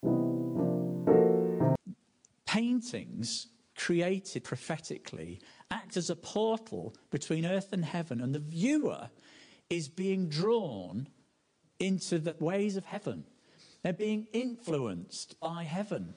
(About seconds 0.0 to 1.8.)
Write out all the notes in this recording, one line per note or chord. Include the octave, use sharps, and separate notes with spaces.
C3 E3 G3 B3 D#4
C3 F3 A#3 D4
F3 A#3 D#4 F#4 A4
C3 D#3